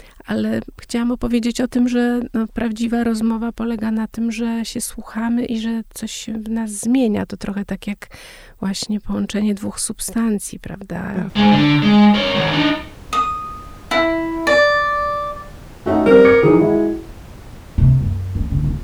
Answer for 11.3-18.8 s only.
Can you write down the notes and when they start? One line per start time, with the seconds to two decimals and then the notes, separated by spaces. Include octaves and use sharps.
11.36 G#2 G#3
11.52 D3
11.82 G#3
12.14 A#4 C#5
12.35 D#3 F#3
12.53 D4 D#4
13.13 D#6
13.91 E4
14.47 D5
15.86 A3 C#4 D#4 F#4
16.06 G3 C4 A#4
16.25 D6 G#6 C#7
16.42 D#3 E3 F#3 G#4
16.59 G#3 E4 F#4
17.78 C3
18.01 F#2
18.35 C#4
18.51 D3
18.64 D#1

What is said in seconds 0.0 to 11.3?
ale chciałam opowiedzieć o tym, że no, prawdziwa rozmowa polega na tym, że się słuchamy i że coś się w nas zmienia. To trochę tak jak właśnie połączenie dwóch substancji, prawda, mhm.